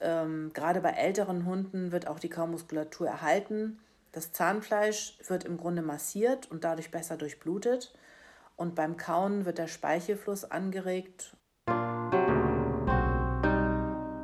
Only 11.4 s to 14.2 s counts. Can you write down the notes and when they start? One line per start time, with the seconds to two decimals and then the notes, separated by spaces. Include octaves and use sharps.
11.68 A#2 D4 F4
12.12 C3 F#3
12.28 D2 A#2 C#3
12.87 B1 C4 F#4
13.43 G3 D#4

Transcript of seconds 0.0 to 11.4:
ähm, gerade bei älteren Hunden wird auch die Kaumuskulatur erhalten. Das Zahnfleisch wird im Grunde massiert und dadurch besser durchblutet. Und beim Kauen wird der Speichelfluss angeregt